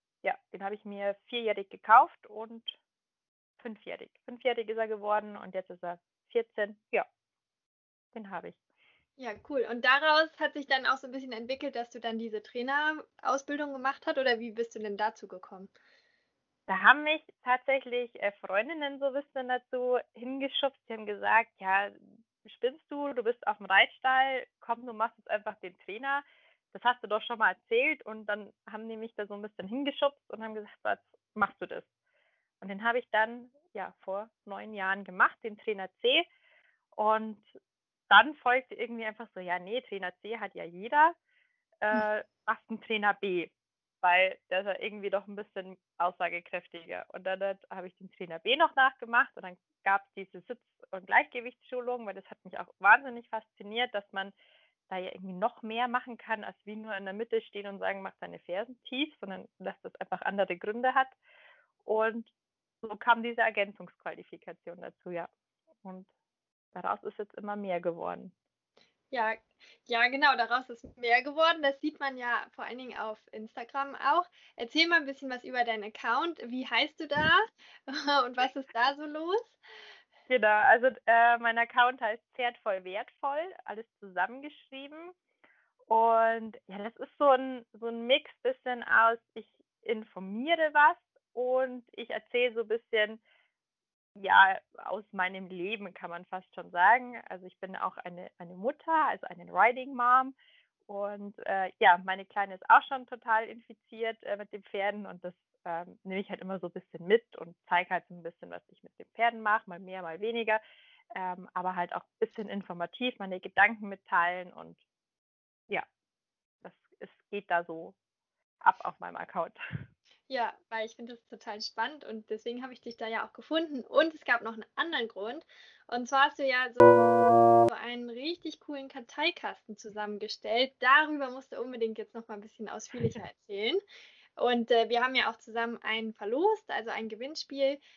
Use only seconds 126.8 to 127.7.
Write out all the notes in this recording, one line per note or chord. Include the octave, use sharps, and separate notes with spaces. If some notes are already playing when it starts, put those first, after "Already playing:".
Already playing: A#2 B4
A#3
A#2